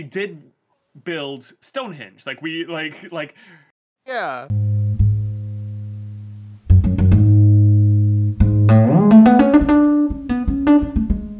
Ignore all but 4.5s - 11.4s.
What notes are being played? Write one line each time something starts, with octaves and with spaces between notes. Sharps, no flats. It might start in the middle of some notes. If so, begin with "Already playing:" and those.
Already playing: G#2
G#2
F#2
F#2
F#2
G#2
G#2
A2
G#3
A3
B3
C#4
D4
C#4
D4
C#4
B3
C#4
D4
C#4
A3
G#3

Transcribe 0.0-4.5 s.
did build Stonehenge, like we like like yeah.